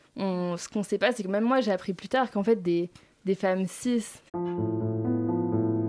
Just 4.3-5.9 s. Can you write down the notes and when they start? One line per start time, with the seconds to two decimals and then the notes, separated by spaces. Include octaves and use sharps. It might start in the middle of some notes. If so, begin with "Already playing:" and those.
4.34 F3
4.58 A2
4.80 A2
5.05 B3
5.28 F3
5.52 A2